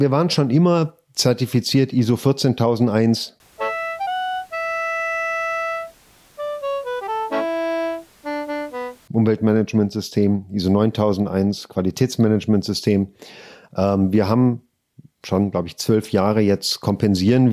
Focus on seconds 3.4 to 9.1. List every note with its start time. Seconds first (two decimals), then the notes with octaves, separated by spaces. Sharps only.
3.60 A4 C#5 E5
4.00 G5
4.07 F#5
4.53 E5
6.39 D5
6.63 C#5
6.86 B4
7.01 G4
7.08 A4
7.32 A3 C#4 E4
8.26 D4
8.48 D4
8.72 B3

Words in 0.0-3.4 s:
wir waren schon immer zertifiziert ISO 14001